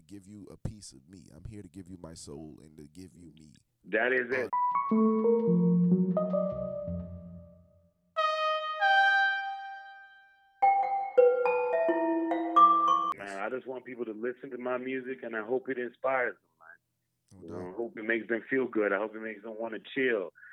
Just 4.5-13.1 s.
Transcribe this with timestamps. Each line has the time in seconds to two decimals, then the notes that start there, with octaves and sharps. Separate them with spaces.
4.53 B5
4.75 C#6
4.91 A3
5.24 A#4
5.47 F3
5.91 F#3
6.17 D#5
6.33 D5
6.52 C2
6.88 F2
8.18 D#5
8.81 G5
10.62 G5
10.83 F#5
11.18 B4
11.46 A5
11.73 E5
11.88 E4
12.31 F5
12.56 D6
12.88 C#6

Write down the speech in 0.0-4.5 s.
give you a piece of me. I'm here to give you my soul and to give you me. That is Honest.